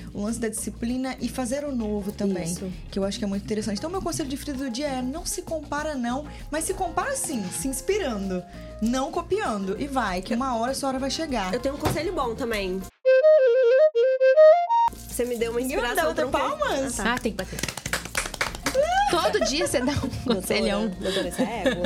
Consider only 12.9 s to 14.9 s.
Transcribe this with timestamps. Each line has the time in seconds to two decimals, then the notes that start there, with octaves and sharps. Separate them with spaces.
13.05 C5
13.22 D#5
13.38 C5
13.47 A#4
13.54 C5
13.63 A#4
13.71 C5
13.79 D#5
13.94 A#4
14.03 C5
14.19 C5
14.36 D#5
14.52 F5
14.68 A#5